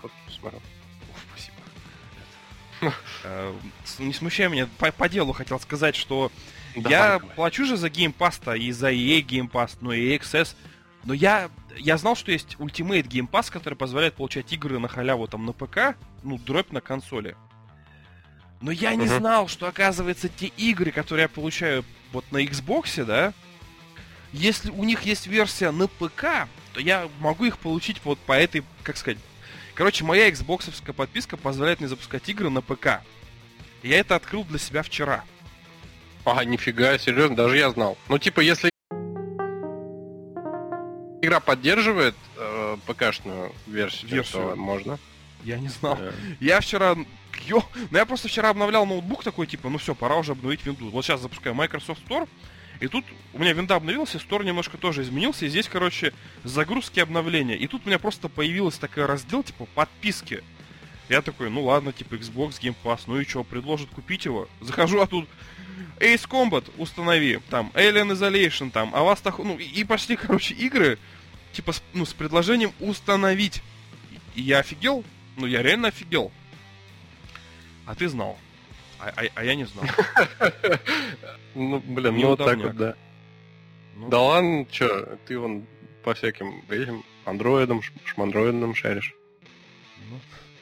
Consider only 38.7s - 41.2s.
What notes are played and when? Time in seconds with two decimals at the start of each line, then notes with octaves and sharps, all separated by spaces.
38.91 G#2 F3 G#4
39.16 G4
39.39 G4
39.63 D#4
40.36 F4
40.45 D#4
40.53 F4
40.72 F4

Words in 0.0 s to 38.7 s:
фотки посмотрел. Уф, спасибо. Э, Не смущай меня, по, делу хотел сказать, что я плачу же за Game Pass и за EA Game Pass, ну и XS. Но я, я знал, что есть Ultimate Game Pass, который позволяет получать игры на халяву там на ПК, ну, дробь на консоли. Но я не знал, что, оказывается, те игры, которые я получаю вот на Xbox, да, если у них есть версия на ПК, то я могу их получить вот по этой, как сказать... Короче, моя Xbox подписка позволяет мне запускать игры на ПК. Я это открыл для себя вчера. А, нифига, серьезно, даже я знал. Ну, типа, если